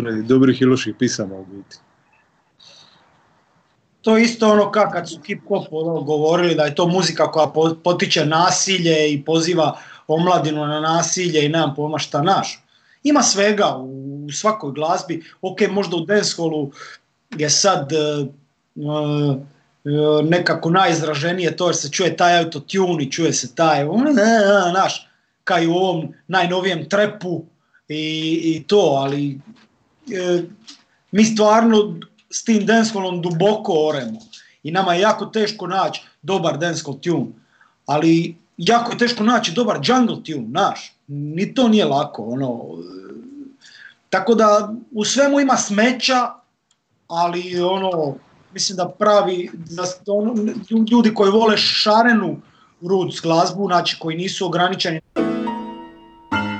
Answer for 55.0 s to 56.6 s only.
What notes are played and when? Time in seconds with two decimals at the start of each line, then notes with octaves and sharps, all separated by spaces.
55.16 E3 A3 B3 E4
55.47 A#5
56.32 G#2 A5 F6 C7 E7 F#7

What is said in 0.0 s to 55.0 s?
dobrih i loših pisama u biti to je isto ono kako kad su hip hop ono, govorili da je to muzika koja potiče nasilje i poziva omladinu na nasilje i nemam pojma šta naš. Ima svega u svakoj glazbi, ok, možda u dancehallu je sad uh, nekako najizraženije to jer se čuje taj autotune i čuje se taj, naš, kao i u ovom najnovijem trepu i, i to, ali mi stvarno s tim dancehallom duboko oremo i nama je jako teško naći dobar dancehall tune. ali jako je teško naći dobar jungle tune, naš, ni to nije lako, ono, tako da u svemu ima smeća, ali ono, mislim da pravi, da ono, ljudi koji vole šarenu roots glazbu, znači koji nisu ograničeni